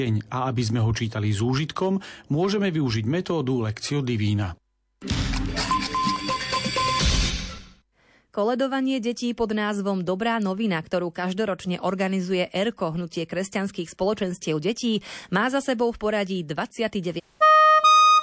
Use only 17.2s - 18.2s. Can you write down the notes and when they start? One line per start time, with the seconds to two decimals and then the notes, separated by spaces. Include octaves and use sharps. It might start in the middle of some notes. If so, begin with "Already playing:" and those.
17.41 D#5
17.84 D#6